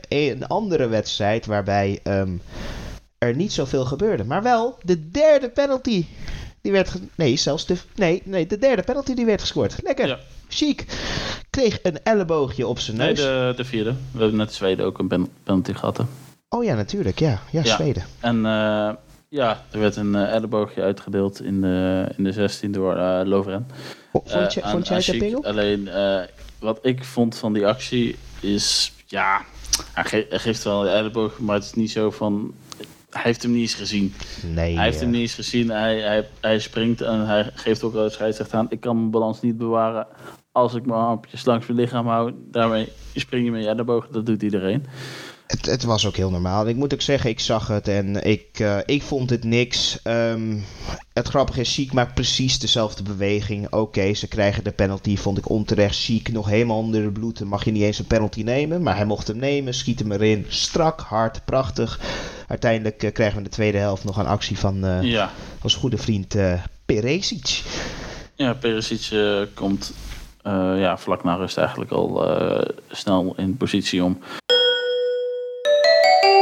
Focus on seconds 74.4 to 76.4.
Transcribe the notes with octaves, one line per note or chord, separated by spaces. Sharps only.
B4
D5
E5
F#5
G4 G5